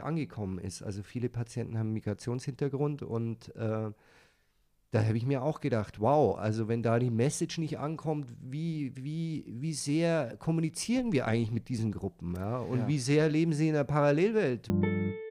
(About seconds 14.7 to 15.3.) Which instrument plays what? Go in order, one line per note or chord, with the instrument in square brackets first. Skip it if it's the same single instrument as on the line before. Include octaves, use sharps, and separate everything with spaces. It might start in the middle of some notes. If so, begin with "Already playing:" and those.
Already playing: [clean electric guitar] G2 F3
A4